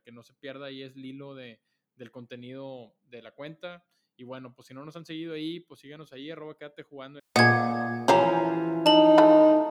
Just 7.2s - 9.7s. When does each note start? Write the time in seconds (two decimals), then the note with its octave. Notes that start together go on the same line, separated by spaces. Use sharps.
7.36 A#2 G#4 D#5 F#5 G#6
8.08 E3 F3 C#4 G4 F5 A#5
8.86 D#4 A5 F#7
9.18 G#3 A3 B5